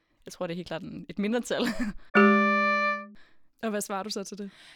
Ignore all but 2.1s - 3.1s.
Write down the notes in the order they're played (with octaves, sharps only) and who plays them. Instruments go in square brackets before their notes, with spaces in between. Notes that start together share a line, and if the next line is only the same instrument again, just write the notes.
[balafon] G#3 G4 [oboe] D5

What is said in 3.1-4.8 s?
Og hvad svarer du så til det?